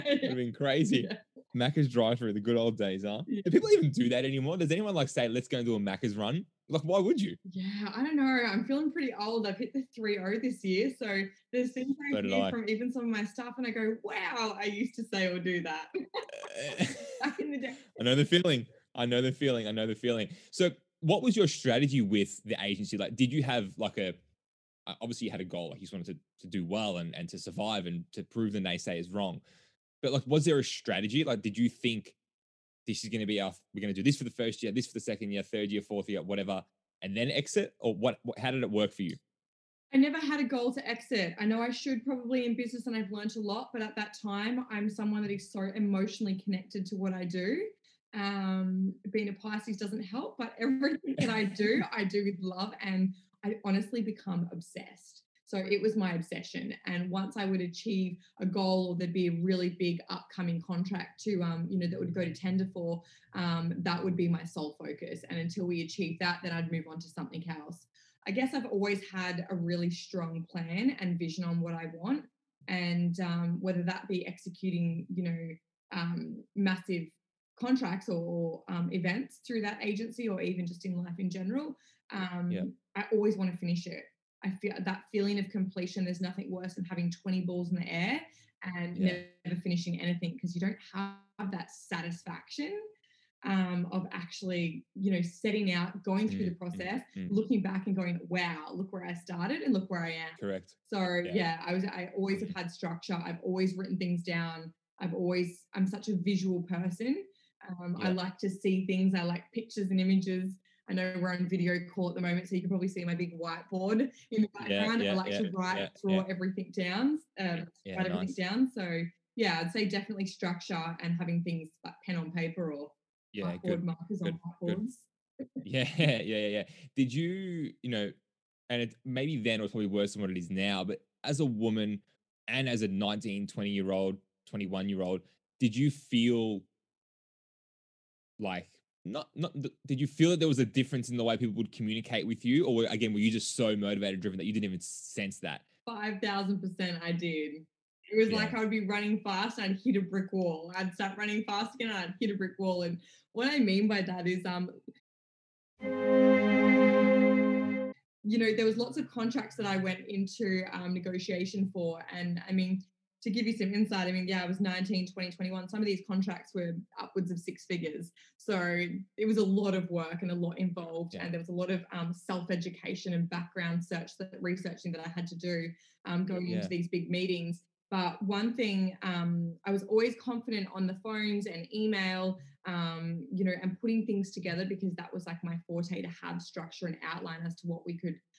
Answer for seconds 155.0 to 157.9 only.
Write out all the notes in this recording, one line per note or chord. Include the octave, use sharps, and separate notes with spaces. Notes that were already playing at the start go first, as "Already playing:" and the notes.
G#3 C4 C5